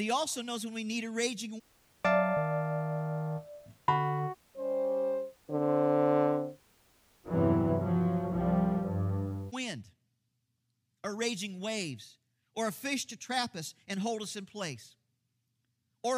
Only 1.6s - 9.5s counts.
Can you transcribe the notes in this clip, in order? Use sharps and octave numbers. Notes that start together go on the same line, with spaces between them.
F#3 D5 E5 F5 A5 D6
D#3
D3 F#4 B5
G3 C#4 C5
D3 C4 C5
E2 G2 C3 E3 F#3
F3 F#3
C2 F3 G3
G2